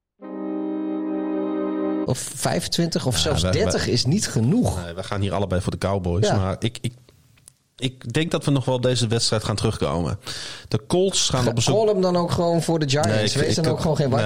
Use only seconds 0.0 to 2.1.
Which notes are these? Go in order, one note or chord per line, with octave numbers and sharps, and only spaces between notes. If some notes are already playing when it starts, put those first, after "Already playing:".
G3 C4 D#4 G#4